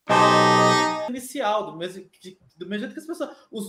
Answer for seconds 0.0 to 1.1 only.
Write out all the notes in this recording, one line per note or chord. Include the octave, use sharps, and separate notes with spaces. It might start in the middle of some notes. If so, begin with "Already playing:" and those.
B1 D#4 G4 C5 D#5 G#5 A5